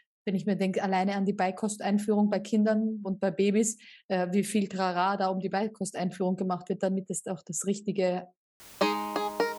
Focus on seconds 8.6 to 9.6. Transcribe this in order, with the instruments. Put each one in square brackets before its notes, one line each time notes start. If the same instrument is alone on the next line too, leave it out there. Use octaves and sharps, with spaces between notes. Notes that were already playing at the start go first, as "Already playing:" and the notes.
[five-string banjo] G#3 D#4 G#4
G#4
A#4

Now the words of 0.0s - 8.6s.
wenn ich mir denke, alleine an die Beikosteinführung bei Kindern und bei Babys, äh, wie viel Trara da um die Beikosteinführung gemacht wird, damit es auch das richtige